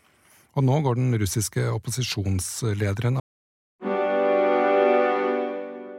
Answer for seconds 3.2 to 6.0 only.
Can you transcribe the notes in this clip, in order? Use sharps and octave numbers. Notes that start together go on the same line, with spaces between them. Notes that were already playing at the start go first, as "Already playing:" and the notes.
G3 B3 D4 F#4